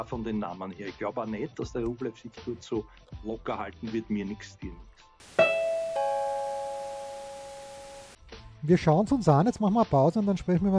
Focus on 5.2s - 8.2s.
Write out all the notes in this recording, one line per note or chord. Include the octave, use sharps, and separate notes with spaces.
E5
C#5 G#5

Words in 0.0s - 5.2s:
von den Namen her. Ich glaube auch nicht, dass der Rublev sich dort so locker halten wird, mir nichts dir